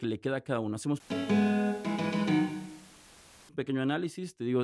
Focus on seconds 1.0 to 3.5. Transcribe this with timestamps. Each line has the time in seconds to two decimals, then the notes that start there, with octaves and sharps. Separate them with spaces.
1.10 A3 C#4
1.29 G#3 B3
1.84 E3 G#3
1.98 E3 G#3
2.12 E3 G#3
2.27 D#3 F#3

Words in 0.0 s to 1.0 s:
que le queda a cada uno. Hacemos